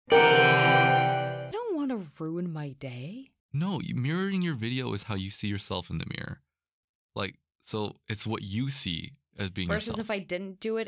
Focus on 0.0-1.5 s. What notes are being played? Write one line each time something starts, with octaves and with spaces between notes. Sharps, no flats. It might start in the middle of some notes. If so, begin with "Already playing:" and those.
C3 E3 A#4 D5 F#5 G5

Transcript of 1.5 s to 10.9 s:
don't want to ruin my day. No, mirroring your video is how you see yourself in the mirror. Like, so it's what you see as being Versus yourself. if I didn't do it,